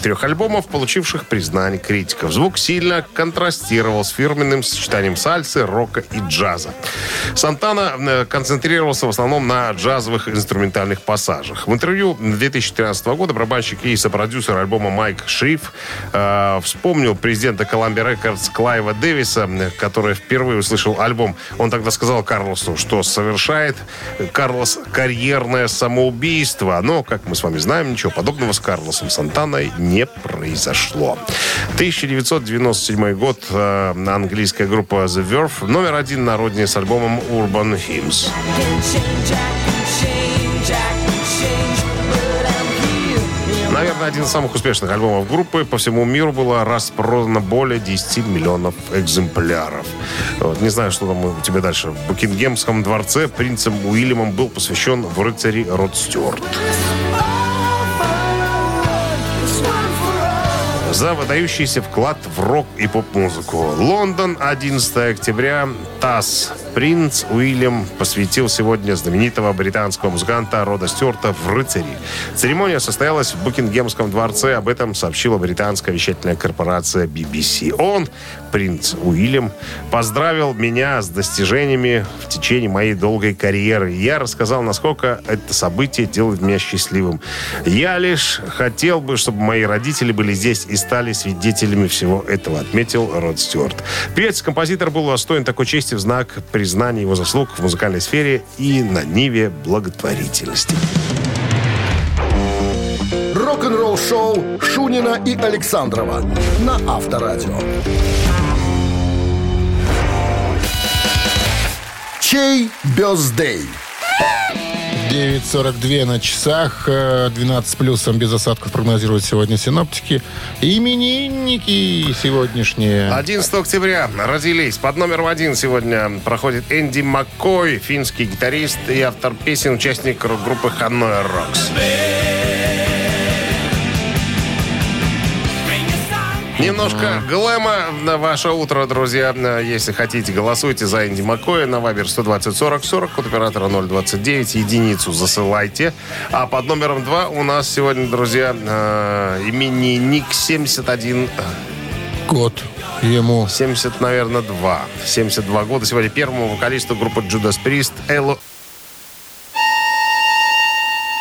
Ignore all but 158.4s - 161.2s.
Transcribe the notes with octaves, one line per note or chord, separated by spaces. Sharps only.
A5 A#5